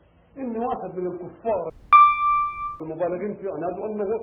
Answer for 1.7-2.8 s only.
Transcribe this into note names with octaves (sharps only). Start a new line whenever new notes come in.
D6